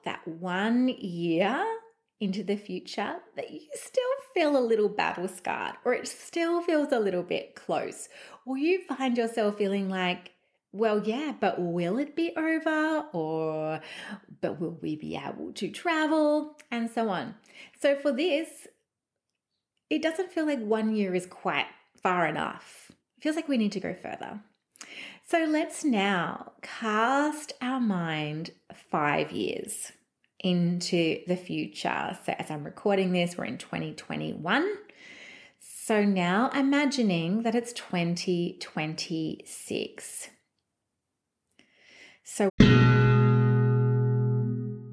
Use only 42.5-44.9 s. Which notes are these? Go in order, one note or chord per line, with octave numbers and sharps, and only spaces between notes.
B2 G#3